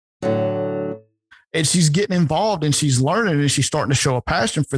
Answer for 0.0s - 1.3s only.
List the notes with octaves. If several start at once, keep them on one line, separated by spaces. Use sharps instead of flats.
A2 D3 F#3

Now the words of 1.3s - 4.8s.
and she's getting involved and she's learning and she's starting to show a passion for